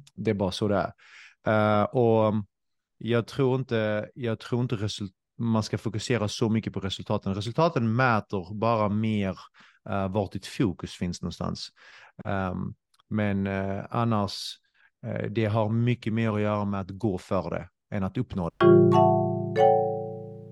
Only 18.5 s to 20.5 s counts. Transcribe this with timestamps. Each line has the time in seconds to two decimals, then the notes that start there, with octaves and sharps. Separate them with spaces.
18.61 A2 C#3 E3 G3 F4 G4
18.92 E5 F#5 A5 C#6
19.56 A4 C#5 F#5 G5